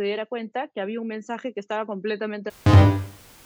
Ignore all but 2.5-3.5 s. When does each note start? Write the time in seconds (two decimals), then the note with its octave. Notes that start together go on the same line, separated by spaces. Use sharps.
2.66 G#2
2.73 G2